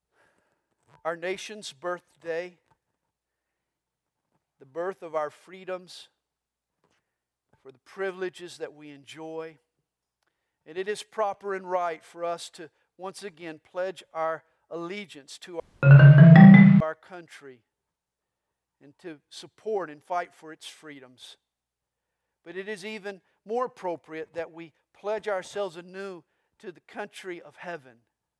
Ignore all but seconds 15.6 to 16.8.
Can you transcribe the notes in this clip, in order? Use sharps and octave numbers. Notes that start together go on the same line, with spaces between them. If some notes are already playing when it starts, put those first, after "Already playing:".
C#3
D3
D#3
E3
G3
G#3